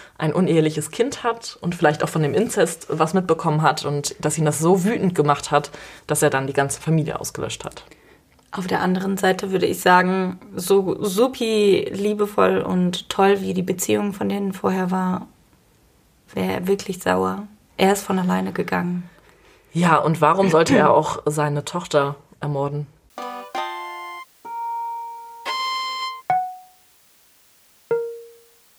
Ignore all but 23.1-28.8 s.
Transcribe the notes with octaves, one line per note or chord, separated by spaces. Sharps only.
G3 B3 B4 D5
F4 D#5 F#5 G5 A5 C6
A#4
C6
F#5
A#4